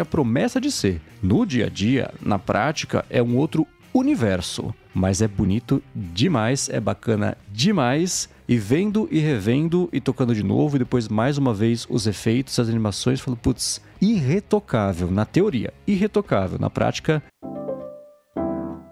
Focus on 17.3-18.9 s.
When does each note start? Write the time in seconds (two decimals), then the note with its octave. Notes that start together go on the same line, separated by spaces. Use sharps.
17.42 D3 G3 C4 E4 E5
17.55 D5
17.68 C5
17.80 D5
18.36 E2 D3 G3 C4 E4 E5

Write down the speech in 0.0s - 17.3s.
a promessa de ser. No dia a dia, na prática, é um outro universo. Mas é bonito demais, é bacana demais. E vendo e revendo e tocando de novo, e depois mais uma vez os efeitos, as animações, falo, putz, irretocável na teoria, irretocável. Na prática,